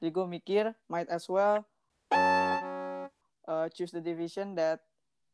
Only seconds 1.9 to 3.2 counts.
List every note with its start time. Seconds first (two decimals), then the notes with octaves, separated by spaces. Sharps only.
2.11 F#2 F#3 C#4 A5
2.60 F#3 C#4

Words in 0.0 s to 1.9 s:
Jadi gue mikir might as well